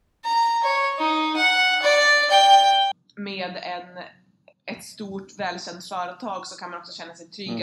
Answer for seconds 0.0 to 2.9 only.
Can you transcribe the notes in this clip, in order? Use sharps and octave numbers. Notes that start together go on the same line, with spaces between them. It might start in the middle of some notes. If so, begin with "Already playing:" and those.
A#5
C#5
D#4
F#5
D5
G5